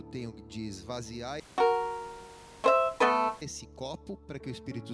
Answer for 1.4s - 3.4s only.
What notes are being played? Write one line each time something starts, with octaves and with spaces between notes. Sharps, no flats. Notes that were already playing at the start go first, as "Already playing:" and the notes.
F#4 A#4
A3 C5 E5
A3 B3 A4 B4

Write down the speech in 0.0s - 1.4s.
eu tenho de esvaziar